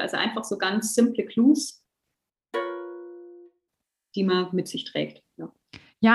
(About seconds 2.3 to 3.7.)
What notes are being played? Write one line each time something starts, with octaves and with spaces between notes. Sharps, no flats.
F4 A#4 B4 C#5